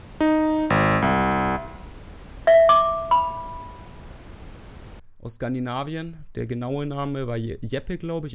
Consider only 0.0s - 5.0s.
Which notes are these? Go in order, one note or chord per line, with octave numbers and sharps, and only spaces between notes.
D#4
G#1
C2
E5
D6
B5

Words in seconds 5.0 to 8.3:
aus Skandinavien. Der genaue Name war Jeppe, glaube ich.